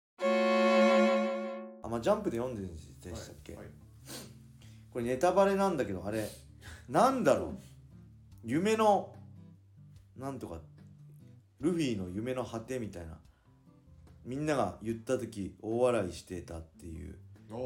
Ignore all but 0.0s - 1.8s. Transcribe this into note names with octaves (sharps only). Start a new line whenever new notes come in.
A3 F4 F#4 C#5